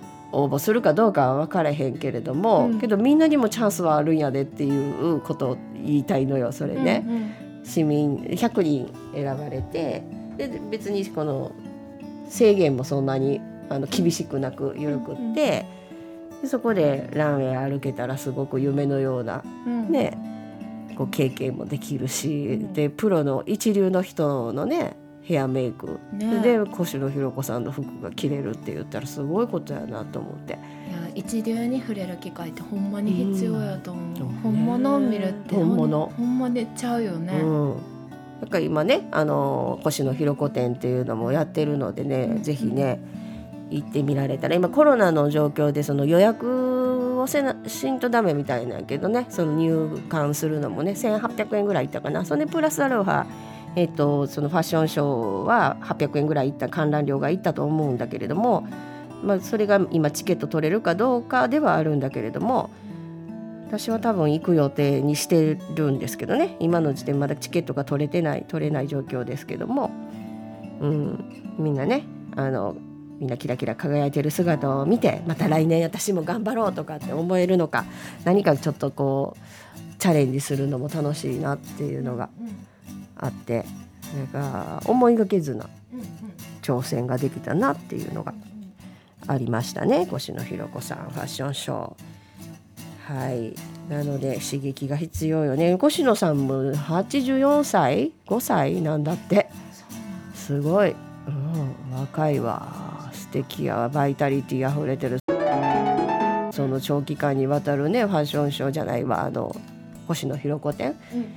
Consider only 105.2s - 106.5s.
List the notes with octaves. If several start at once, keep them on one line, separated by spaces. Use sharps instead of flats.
E3 C#5
D5
F#5
C#3 G#5
A5
F#5
G#3 G#5
F#5
E3 G#5
A5
G#3 A5